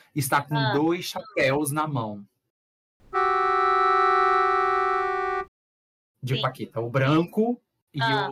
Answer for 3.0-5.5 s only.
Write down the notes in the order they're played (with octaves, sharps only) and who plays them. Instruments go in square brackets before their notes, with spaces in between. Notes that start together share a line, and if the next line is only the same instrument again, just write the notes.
[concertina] F#4 G4 [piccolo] E6